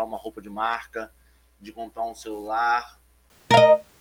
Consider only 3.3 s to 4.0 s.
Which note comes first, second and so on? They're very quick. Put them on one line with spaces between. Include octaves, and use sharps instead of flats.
A#4 F5 D#5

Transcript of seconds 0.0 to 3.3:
uma roupa de marca, de comprar um celular.